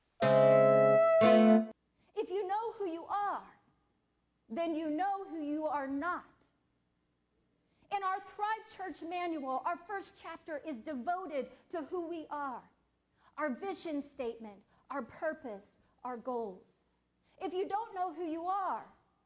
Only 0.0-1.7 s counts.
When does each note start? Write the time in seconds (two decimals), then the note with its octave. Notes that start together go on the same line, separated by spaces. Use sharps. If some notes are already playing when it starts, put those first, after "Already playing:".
0.22 C#3 G#3 C4 E5
1.21 A3 B3 F4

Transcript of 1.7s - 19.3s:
If you know who you are, then you know who you are not. In our Thrive Church manual, our first chapter is devoted to who we are, our vision statement, our purpose, our goals. If you don't know who you are,